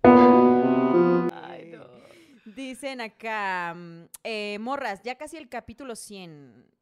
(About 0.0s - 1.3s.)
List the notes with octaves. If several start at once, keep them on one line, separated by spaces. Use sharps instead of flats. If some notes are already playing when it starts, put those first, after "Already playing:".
A#2 B3
B2
C3
F3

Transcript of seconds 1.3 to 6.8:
Ay, no. Dicen acá, mm, eh, morras, ya casi el capítulo 100.